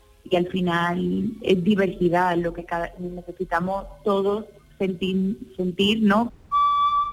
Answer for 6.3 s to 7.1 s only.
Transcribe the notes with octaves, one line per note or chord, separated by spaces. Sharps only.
D6